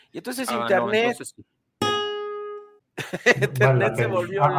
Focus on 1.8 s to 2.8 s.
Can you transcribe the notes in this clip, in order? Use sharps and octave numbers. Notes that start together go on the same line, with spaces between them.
G#4